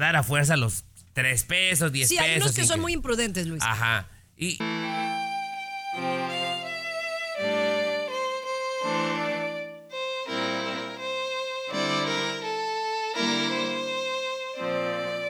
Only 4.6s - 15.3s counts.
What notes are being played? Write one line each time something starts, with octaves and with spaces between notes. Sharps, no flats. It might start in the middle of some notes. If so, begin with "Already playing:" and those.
Already playing: E3 A3 E4
G5
G5
C3 F3 C4
F5
E5
A2 G3 D4 D5
C5
C5
E3 A3 D4
D5
C5
A#2 G3 C4 E4 A#4
A#4
C5
D3 G3 C4 E4 D5
A#4
A4
D3 G3 A#3 E4 A#4
C5
A#2 F3 C4 D5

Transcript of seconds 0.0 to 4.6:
dar a fuerza los 3 pesos, 10 Sí, pesos. hay unos que son muy imprudentes, Luis. Ajá. Y,